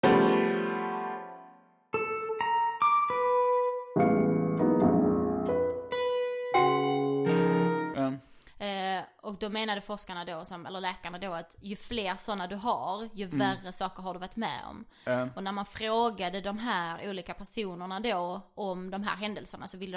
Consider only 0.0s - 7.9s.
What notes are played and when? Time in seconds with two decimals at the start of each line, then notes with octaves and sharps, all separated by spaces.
0.03 C#3 F3 G3 A3 B3 C#4
1.94 A4
2.41 A#5
2.82 D6
3.10 B4
3.96 A1 G3 G#3 B3 F5 C#7
4.59 F#3 G#3 A#3 B3 D#4 E4
4.82 A#1 F2 F3 G#3
5.49 B4
5.92 B4
6.54 C#3 F#4 F#5 G5
7.26 F3 D#4 A#4